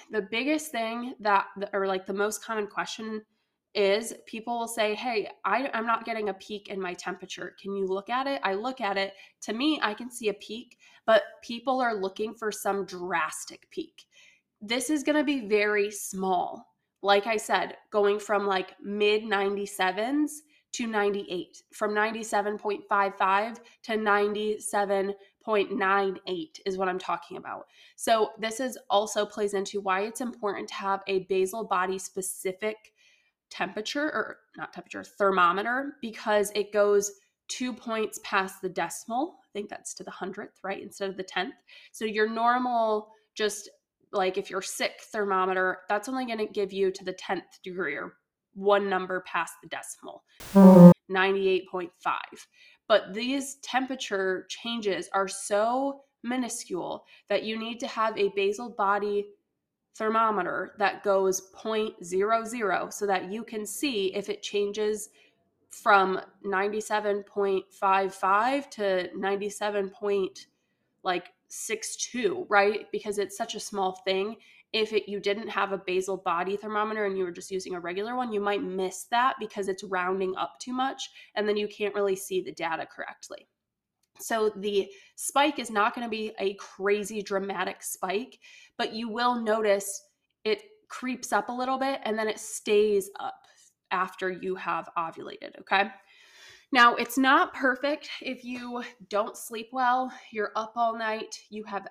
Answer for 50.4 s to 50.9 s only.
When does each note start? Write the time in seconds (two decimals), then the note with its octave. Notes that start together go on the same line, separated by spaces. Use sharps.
50.55 G3
50.64 F#3
50.75 F3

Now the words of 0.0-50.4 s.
The biggest thing that, or like the most common question is people will say, Hey, I, am not getting a peak in my temperature. Can you look at it? I look at it. To me, I can see a peak, but people are looking for some drastic peak. This is going to be very small. Like I said, going from like mid 97s to 98, from 97.55 to 97.98 is what I'm talking about. So, this is also plays into why it's important to have a basal body specific temperature or not temperature thermometer because it goes two points past the decimal. I think that's to the hundredth, right? Instead of the tenth. So your normal, just like if you're sick thermometer, that's only going to give you to the 10th degree or one number past the decimal,